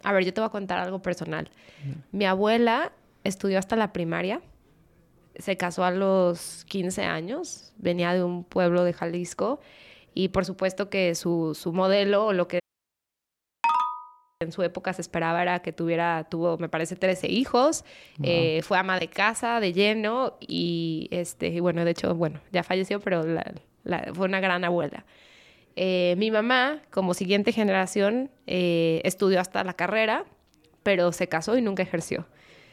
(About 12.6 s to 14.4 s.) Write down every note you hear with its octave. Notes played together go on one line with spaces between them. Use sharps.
A#5
D#6
B5
D#6